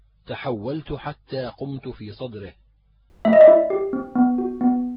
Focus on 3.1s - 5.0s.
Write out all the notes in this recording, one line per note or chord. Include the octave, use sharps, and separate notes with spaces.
A3 E5
D#5
D5 E5
E4
G4
C4
B3
F#4
B3